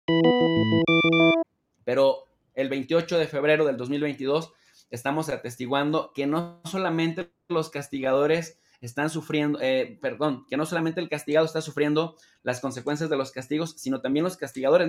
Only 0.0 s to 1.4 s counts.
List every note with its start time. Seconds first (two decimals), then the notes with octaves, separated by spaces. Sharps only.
0.08 E3 B5
0.24 B3 B5
0.41 E3
0.57 A2
0.72 E3
0.88 E3 D6
1.04 E3
1.12 D6
1.20 E4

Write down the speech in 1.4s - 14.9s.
pero el 28 de febrero del 2022 estamos atestiguando que no solamente los castigadores están sufriendo, eh, perdón, que no solamente el castigado está sufriendo las consecuencias de los castigos, sino también los castigadores.